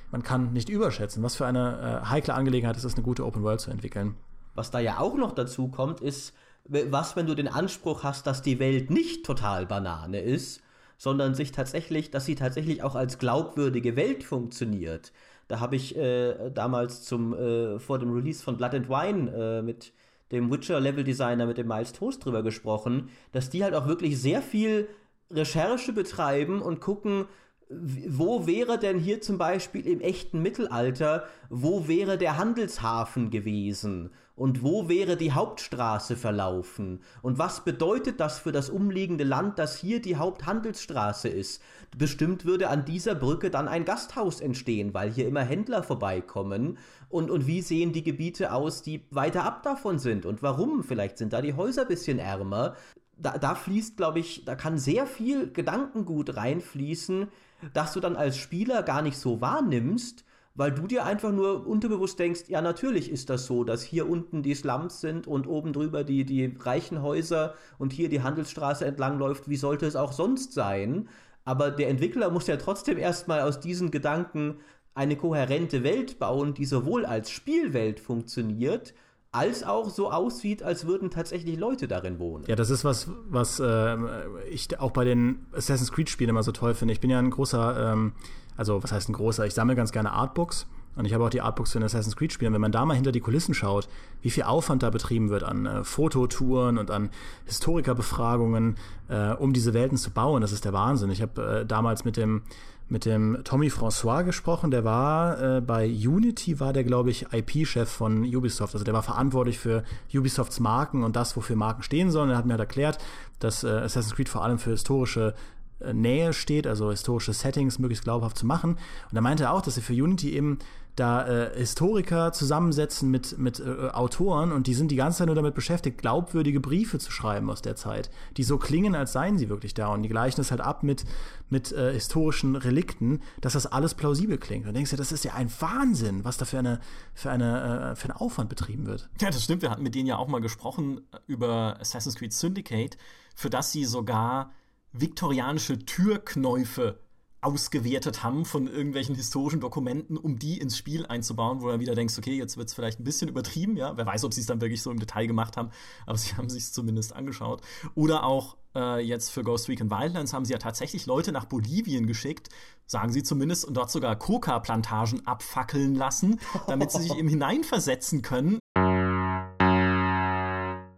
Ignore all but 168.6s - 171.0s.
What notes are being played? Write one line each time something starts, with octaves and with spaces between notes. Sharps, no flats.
F#2
F#2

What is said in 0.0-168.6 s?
man kann nicht überschätzen, was für eine äh, heikle Angelegenheit ist es, eine gute Open World zu entwickeln. Was da ja auch noch dazu kommt, ist, was, wenn du den Anspruch hast, dass die Welt nicht total Banane ist, sondern sich tatsächlich, dass sie tatsächlich auch als glaubwürdige Welt funktioniert. Da habe ich äh, damals zum äh, vor dem Release von Blood and Wine äh, mit dem Witcher Level Designer mit dem Miles Toast drüber gesprochen, dass die halt auch wirklich sehr viel Recherche betreiben und gucken, wo wäre denn hier zum Beispiel im echten Mittelalter, wo wäre der Handelshafen gewesen? Und wo wäre die Hauptstraße verlaufen? Und was bedeutet das für das umliegende Land, dass hier die Haupthandelsstraße ist? Bestimmt würde an dieser Brücke dann ein Gasthaus entstehen, weil hier immer Händler vorbeikommen. Und, und wie sehen die Gebiete aus, die weiter ab davon sind? Und warum? Vielleicht sind da die Häuser bisschen ärmer da, da fließt, glaube ich, da kann sehr viel Gedankengut reinfließen, dass du dann als Spieler gar nicht so wahrnimmst, weil du dir einfach nur unterbewusst denkst, ja, natürlich ist das so, dass hier unten die Slums sind und oben drüber die, die reichen Häuser und hier die Handelsstraße entlang läuft. Wie sollte es auch sonst sein? Aber der Entwickler muss ja trotzdem erstmal aus diesen Gedanken eine kohärente Welt bauen, die sowohl als Spielwelt funktioniert, als auch so aussieht, als würden tatsächlich Leute darin wohnen. Ja, das ist was, was äh, ich auch bei den Assassin's Creed Spielen immer so toll finde. Ich bin ja ein großer, ähm, also was heißt ein großer, ich sammle ganz gerne Artbooks und ich habe auch die Artbooks für den Assassin's Creed Spielen. Wenn man da mal hinter die Kulissen schaut, wie viel Aufwand da betrieben wird an äh, Fototouren und an Historikerbefragungen, äh, um diese Welten zu bauen, das ist der Wahnsinn. Ich habe äh, damals mit dem mit dem Tommy François gesprochen. Der war äh, bei Unity, war der, glaube ich, IP-Chef von Ubisoft. Also der war verantwortlich für Ubisofts Marken und das, wofür Marken stehen sollen. Er hat mir halt erklärt, dass äh, Assassin's Creed vor allem für historische Nähe steht, also historische Settings möglichst glaubhaft zu machen. Und er meinte auch, dass sie für Unity eben da äh, Historiker zusammensetzen mit, mit äh, Autoren und die sind die ganze Zeit nur damit beschäftigt, glaubwürdige Briefe zu schreiben aus der Zeit, die so klingen, als seien sie wirklich da. Und die gleichen es halt ab mit, mit äh, historischen Relikten, dass das alles plausibel klingt. Und denkst du, das ist ja ein Wahnsinn, was da für, eine, für, eine, äh, für einen Aufwand betrieben wird. Ja, das stimmt. Wir hatten mit denen ja auch mal gesprochen über Assassin's Creed Syndicate, für das sie sogar viktorianische Türknäufe ausgewertet haben von irgendwelchen historischen Dokumenten, um die ins Spiel einzubauen, wo du wieder denkst, okay, jetzt wird's vielleicht ein bisschen übertrieben, ja, wer weiß, ob sie es dann wirklich so im Detail gemacht haben, aber sie haben sich zumindest angeschaut. Oder auch äh, jetzt für Ghost Recon Wildlands haben sie ja tatsächlich Leute nach Bolivien geschickt, sagen sie zumindest, und dort sogar Coca-Plantagen abfackeln lassen, damit sie sich eben hineinversetzen können